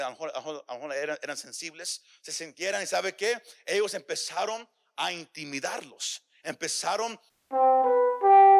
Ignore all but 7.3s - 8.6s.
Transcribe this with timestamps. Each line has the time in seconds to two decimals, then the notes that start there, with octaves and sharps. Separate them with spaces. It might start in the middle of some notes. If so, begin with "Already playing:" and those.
7.52 C4
7.84 B4
8.23 G4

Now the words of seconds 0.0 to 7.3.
a lo mejor, eran, eran, sensibles, se sintieran y sabe que ellos empezaron a intimidarlos, empezaron